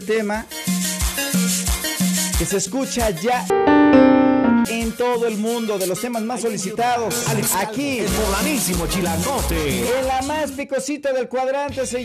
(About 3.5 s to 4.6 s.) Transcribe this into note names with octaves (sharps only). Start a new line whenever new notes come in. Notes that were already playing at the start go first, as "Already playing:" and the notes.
Already playing: G4 A4 A#4
D4
C4
A#3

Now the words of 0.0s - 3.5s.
tema que se escucha ya